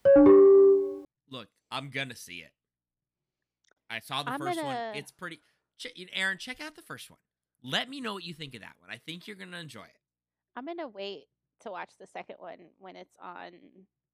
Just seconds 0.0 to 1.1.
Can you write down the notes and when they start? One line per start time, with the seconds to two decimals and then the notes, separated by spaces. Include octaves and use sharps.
0.05 C#5
0.16 D4
0.26 G4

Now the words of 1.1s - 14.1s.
look, I'm gonna see it. I saw the I'm 1st gonna- one. It's pretty. Ch- Aaron, check out the first one. Let me know what you think of that one. I think you're gonna enjoy it. I'm gonna wait to watch the second one when it's on